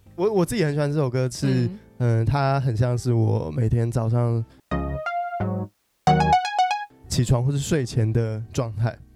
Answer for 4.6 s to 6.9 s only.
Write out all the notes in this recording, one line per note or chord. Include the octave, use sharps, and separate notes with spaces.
C#2 C#3 F3 D#5
F5
G#2 F#3
D#2 D#3 F#3 F#5
G#5
F#5
G#5
F#5
G#5